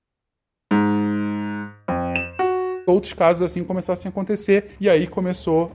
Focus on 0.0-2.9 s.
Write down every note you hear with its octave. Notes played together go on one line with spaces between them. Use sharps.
G#2
F2
E7
F#4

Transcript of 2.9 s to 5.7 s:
outros casos assim começassem a acontecer. E aí começou